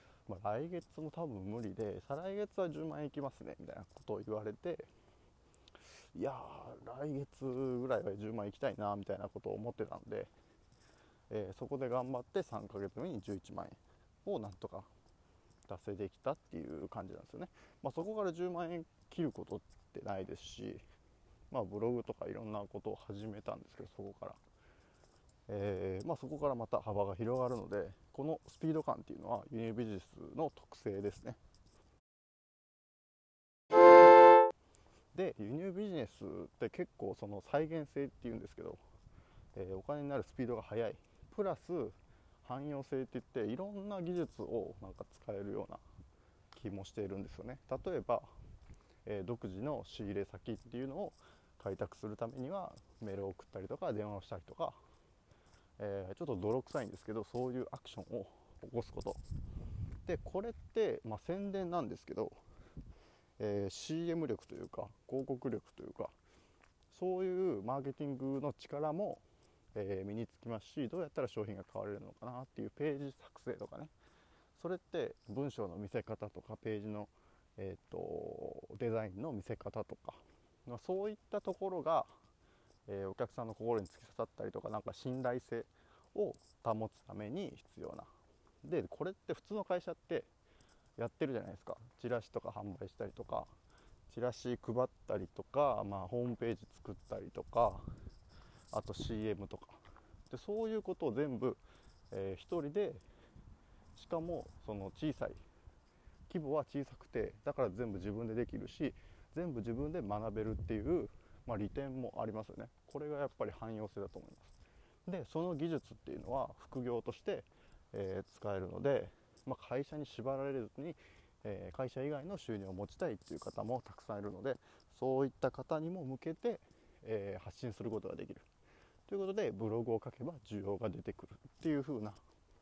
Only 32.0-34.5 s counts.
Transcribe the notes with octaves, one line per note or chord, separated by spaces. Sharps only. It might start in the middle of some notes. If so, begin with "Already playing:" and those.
F4 A4 C5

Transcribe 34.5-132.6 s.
で輸入ビジネスって結構その再現性っていうんですけど、えー、お金になるスピードが速い。プラス汎用性っていっていろんな技術をなんか使えるような気もしているんですよね。例えば、えー、独自の仕入れ先っていうのを開拓するためにはメールを送ったりとか電話をしたりとか、えー、ちょっと泥臭いんですけどそういうアクションを起こすこと。でこれって、まあ、宣伝なんですけど えー、CM 力というか広告力というか そういうマーケティングの力も、えー、身につきますしどうやったら商品が買われるのかなっていうページ作成とかね。それって文章の見せ方とかページの、えーと、デザインの見せ方とかそういったところが、えー、お客さんの心に突き刺さったりとかなんか信頼性を保つために必要な。でこれって普通の会社ってやってるじゃないですか。チラシとか販売したりとかチラシ配ったりとか、まあ、ホームページ作ったりとか あと CM とか。でそういうことを全部、えー、1人で しかもその小さい規模は小さくてだから全部自分でできるし全部自分で学べるっていう、まあ、利点もありますよね。これがやっぱり汎用性だと思います。でその技術っていうのは副業として、えー、使えるのでまあ、会社に縛られずに、えー、会社以外の収入を持ちたいっていう方もたくさんいるのでそういった方にも向けて、えー、発信することができる。ということでブログを書けば需要が出てくるっていう風な、